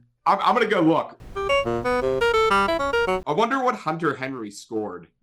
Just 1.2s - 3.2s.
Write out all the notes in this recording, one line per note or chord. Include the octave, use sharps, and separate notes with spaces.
G4
C#5
A#2
B3
C3
A#4
A4
G3
E4
C#4
A#4
F#3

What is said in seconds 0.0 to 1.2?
I'm, I'm gonna go look.